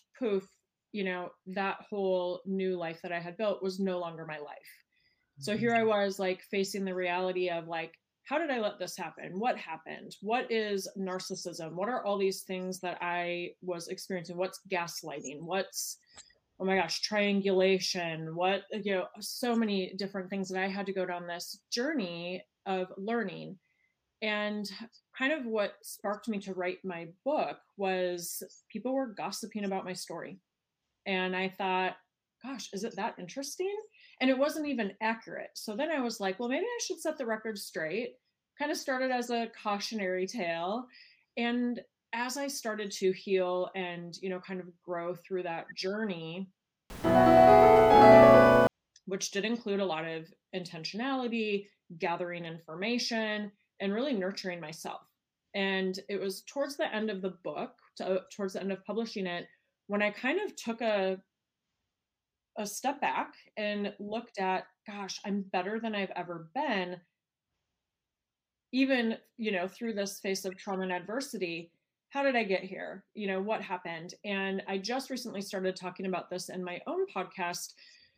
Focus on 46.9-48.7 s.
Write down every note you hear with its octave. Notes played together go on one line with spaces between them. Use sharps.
B2 F#3 B3 E4
F#4
E4
F#4
G#4
A4
F#5
B2 A3 C#4 G#5
E5
D5
C#5
B4